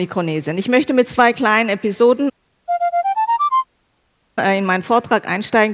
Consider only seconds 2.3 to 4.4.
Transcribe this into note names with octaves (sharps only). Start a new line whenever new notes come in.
F5
F5
F5
G5
A5
A#5
D6
C6